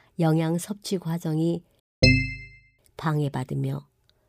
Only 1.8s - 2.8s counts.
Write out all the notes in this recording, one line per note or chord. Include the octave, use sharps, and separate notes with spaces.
G#1 C3 C7 E7